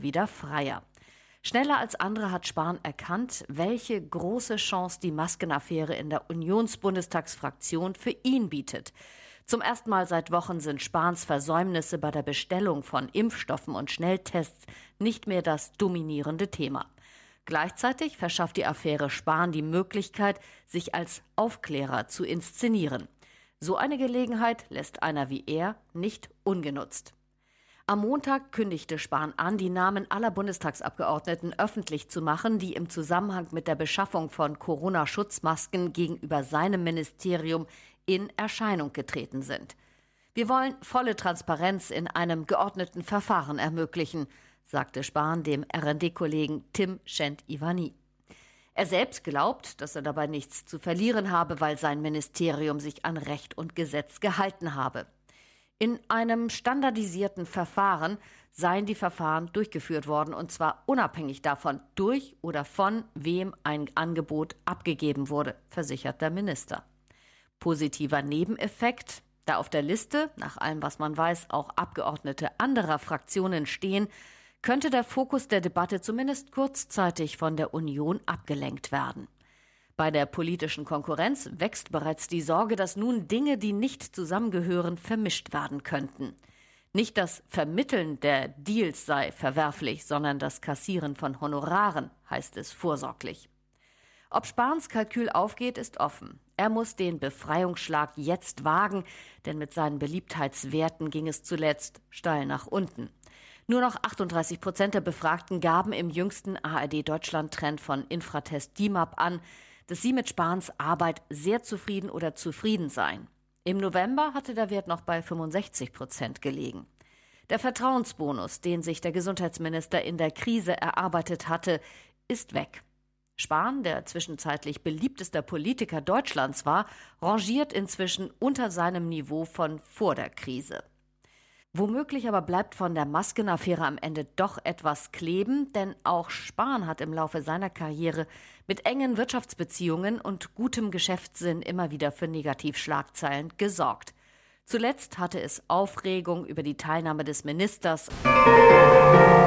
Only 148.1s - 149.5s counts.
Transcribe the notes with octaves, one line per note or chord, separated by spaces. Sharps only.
C3 D5
C5
C3 A#4
A4 C5
D2 A4 C5
D2
F3 G4 A#4